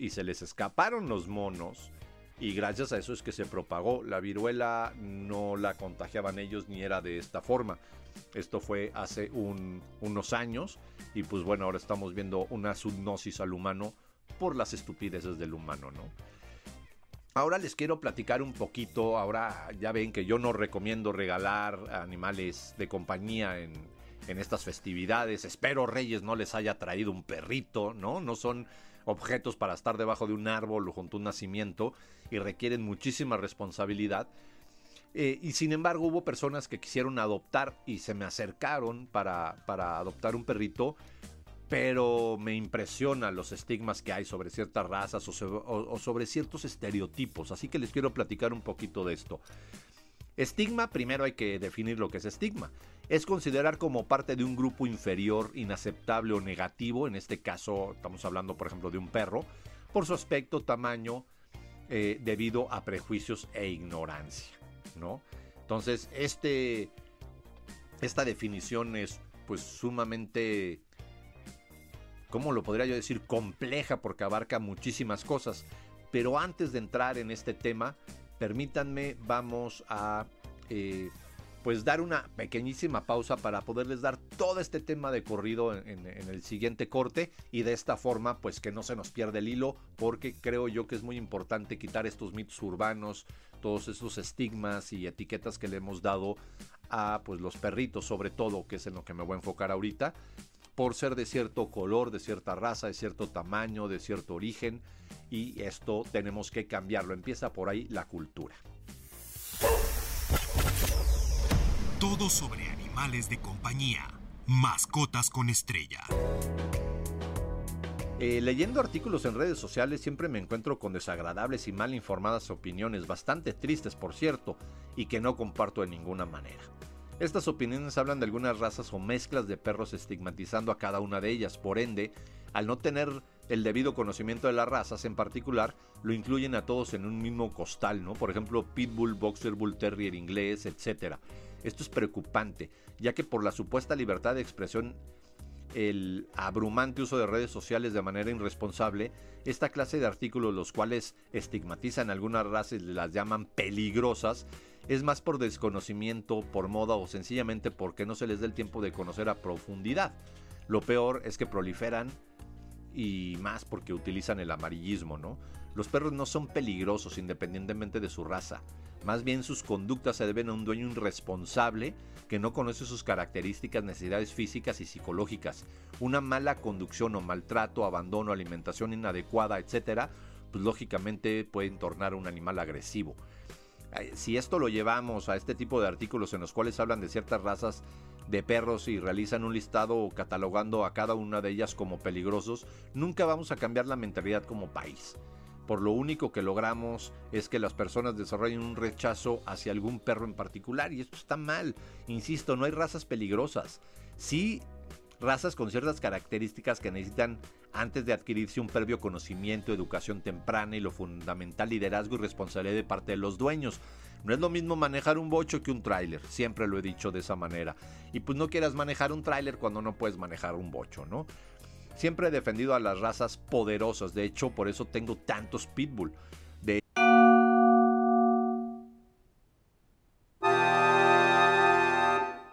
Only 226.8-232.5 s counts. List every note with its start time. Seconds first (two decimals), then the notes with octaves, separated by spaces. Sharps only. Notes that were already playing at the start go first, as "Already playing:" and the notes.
226.96 A#3 F#4 F5 F#5 D6
230.43 E2 B2 F4 G4 A5 D#6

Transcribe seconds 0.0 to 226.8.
y se les escaparon los monos. Y gracias a eso es que se propagó. La viruela no la contagiaban ellos ni era de esta forma. Esto fue hace unos años. Y pues bueno, ahora estamos viendo una subnosis al humano por las estupideces del humano, ¿no? Ahora les quiero platicar un poquito, ahora ya ven que yo no recomiendo regalar animales de compañía en, estas festividades. Espero Reyes no les haya traído un perrito, ¿no? No son objetos para estar debajo de un árbol o junto a un nacimiento y requieren muchísima responsabilidad. Eh, y sin embargo hubo personas que quisieron adoptar y se me acercaron para, para adoptar un perrito pero me impresiona los estigmas que hay sobre ciertas razas o, sobre ciertos estereotipos, así que les quiero platicar un poquito de esto. Estigma, primero hay que definir lo que es estigma. Es considerar como parte de un grupo inferior, inaceptable o negativo, en este caso estamos hablando por ejemplo de un perro, por su aspecto, tamaño, eh, debido a prejuicios e ignorancia, ¿no? Entonces, este, esta definición es pues sumamente ¿cómo lo podría yo decir? Compleja porque abarca muchísimas cosas. Pero antes de entrar en este tema, permítanme, vamos a eh, pues dar una pequeñísima pausa para poderles dar todo este tema de corrido en, en, el siguiente corte y de esta forma pues que no se nos pierda el hilo porque creo yo que es muy importante quitar estos mitos urbanos, todos esos estigmas y etiquetas que le hemos dado a pues los perritos sobre todo que es en lo que me voy a enfocar ahorita por ser de cierto color, de cierta raza, de cierto tamaño, de cierto origen. Y esto tenemos que cambiarlo. Empieza por ahí la cultura. Todo sobre animales de compañía. Mascotas con estrella. Eh, leyendo artículos en redes sociales siempre me encuentro con desagradables y mal informadas opiniones, bastante tristes por cierto, y que no comparto de ninguna manera. Estas opiniones hablan de algunas razas o mezclas de perros estigmatizando a cada una de ellas, por ende, al no tener el debido conocimiento de las razas en particular, lo incluyen a todos en un mismo costal, ¿no? Por ejemplo, Pitbull, Boxer Bull Terrier inglés, etc. Esto es preocupante, ya que por la supuesta libertad de expresión el abrumante uso de redes sociales de manera irresponsable, esta clase de artículos, los cuales estigmatizan algunas razas y las llaman peligrosas, es más por desconocimiento, por moda o sencillamente porque no se les da el tiempo de conocer a profundidad. Lo peor es que proliferan y más porque utilizan el amarillismo, ¿no? Los perros no son peligrosos independientemente de su raza. Más bien sus conductas se deben a un dueño irresponsable que no conoce sus características, necesidades físicas y psicológicas. Una mala conducción o maltrato, abandono, alimentación inadecuada, etc., pues lógicamente pueden tornar a un animal agresivo. Si esto lo llevamos a este tipo de artículos en los cuales hablan de ciertas razas de perros y realizan un listado catalogando a cada una de ellas como peligrosos, nunca vamos a cambiar la mentalidad como país. Por lo único que logramos es que las personas desarrollen un rechazo hacia algún perro en particular y esto está mal. Insisto, no hay razas peligrosas. Sí razas con ciertas características que necesitan antes de adquirirse un previo conocimiento, educación temprana y lo fundamental liderazgo y responsabilidad de parte de los dueños. No es lo mismo manejar un bocho que un tráiler, siempre lo he dicho de esa manera. Y pues no quieras manejar un tráiler cuando no puedes manejar un bocho, ¿no? Siempre he defendido a las razas poderosas, de hecho por eso tengo tantos pitbull. De